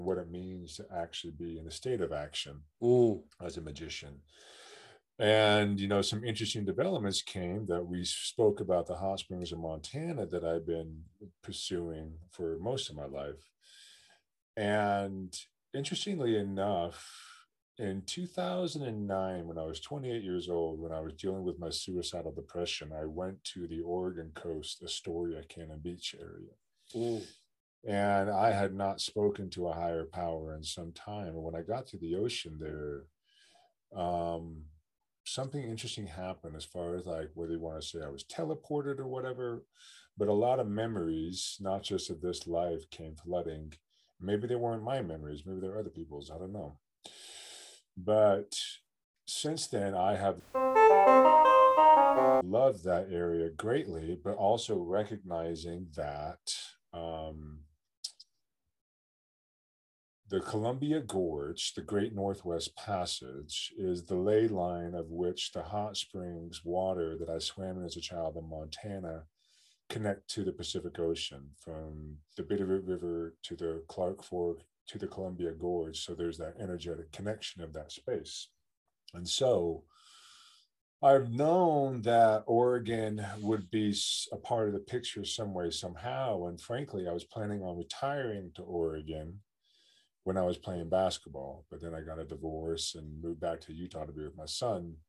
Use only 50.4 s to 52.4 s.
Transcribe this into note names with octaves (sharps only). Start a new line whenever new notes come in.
C4
A4
G3
C4
D#4
C5
D#4
C#4
C3